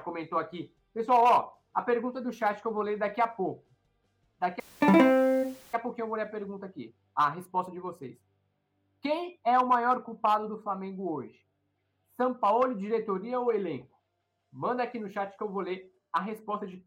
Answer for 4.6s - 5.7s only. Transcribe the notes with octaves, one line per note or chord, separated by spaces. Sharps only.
D4
G3
E4
C4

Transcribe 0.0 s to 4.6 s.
comentou aqui. Pessoal, ó, a pergunta do chat que eu vou ler daqui a pouco. Daqui